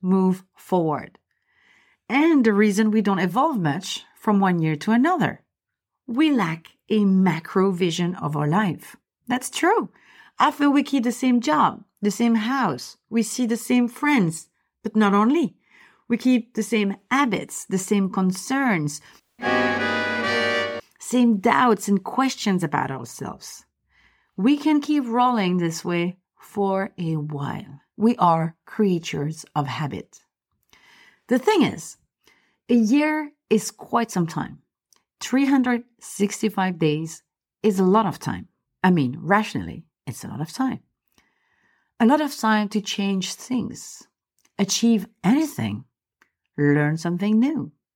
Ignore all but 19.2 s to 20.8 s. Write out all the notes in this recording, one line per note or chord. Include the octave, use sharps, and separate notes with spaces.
G2 D#3 B3 C4 F#4 G4 D#5 G#5
A#3 D#4 G#4 B4 D5
G#2 F#4 G4 A#4 D5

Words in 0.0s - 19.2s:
move forward and the reason we don't evolve much from one year to another. We lack a macro vision of our life. That's true. Often we keep the same job, the same house, we see the same friends, but not only. We keep the same habits, the same concerns,